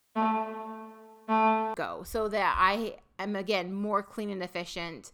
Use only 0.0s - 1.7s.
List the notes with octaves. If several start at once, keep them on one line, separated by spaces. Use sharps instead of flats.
A3
A3